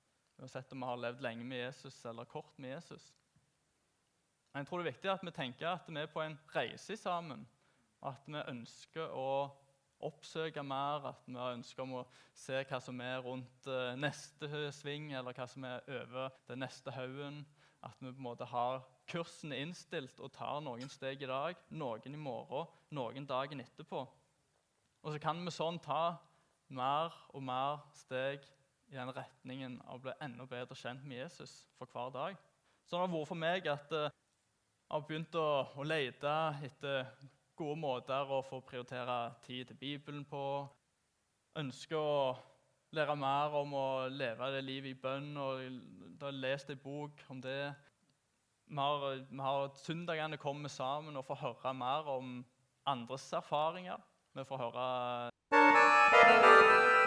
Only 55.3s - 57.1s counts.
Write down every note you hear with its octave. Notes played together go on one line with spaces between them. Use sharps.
D4 A#4 C#5 A5
D5 G#5 E6
A#4 B4 D5 D#5 F5 A#5
A3 B3 E6 F6
G4 A4 B4 D5 D#6 F6
B4 G5 E6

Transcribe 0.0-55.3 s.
Uansett om vi har levd lenge med Jesus eller kort med Jesus. Jeg tror det er viktig at vi tenker at vi er på en reise sammen at vi ønsker å oppsøke mer, at vi ønsker om å se hva som er rundt eh, neste sving, eller hva som er over den neste haugen. At vi på en måte har kursen innstilt og tar noen steg i dag, noen i morgen, noen dagen etterpå. Og så kan vi sånn ta mer og mer steg i den retningen av å bli enda bedre kjent med Jesus for hver dag. Sånn har det vært for meg at eh, jeg har begynt å, å lete etter gode måter å få prioritere tid til Bibelen på. Ønsker å lære mer om å leve det livet i bønn. og Jeg har lest en bok om det. Vi har, vi har Søndagene kommer sammen og får høre mer om andres erfaringer. Vi får høre